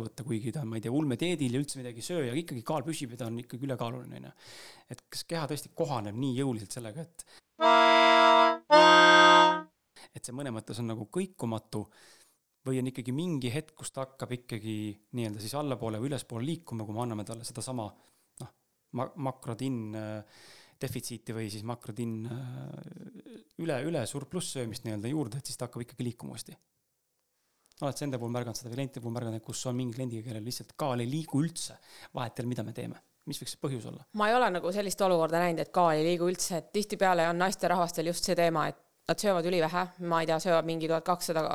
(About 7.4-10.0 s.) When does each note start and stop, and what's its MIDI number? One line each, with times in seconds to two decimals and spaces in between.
7.61 8.51 58
7.61 8.51 64
8.72 9.58 53
8.72 9.58 63